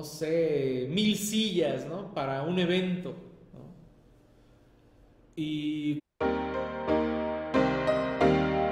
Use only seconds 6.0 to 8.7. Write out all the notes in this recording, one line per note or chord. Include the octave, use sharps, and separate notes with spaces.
D#2 D#3 G3 C4 A#4
C5
D#2 D#3 A#3 D#4
C2 C3 D#3 C4 C5
D#5
D#2 D#3 G3 C4 F5